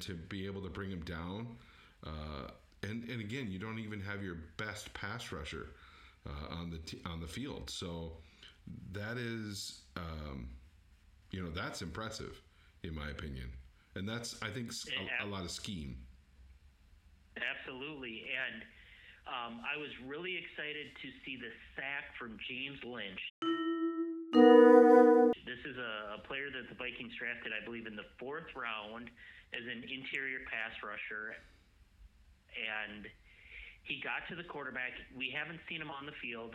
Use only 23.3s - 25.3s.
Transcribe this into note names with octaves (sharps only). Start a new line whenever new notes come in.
E4
B3 D#4 A#4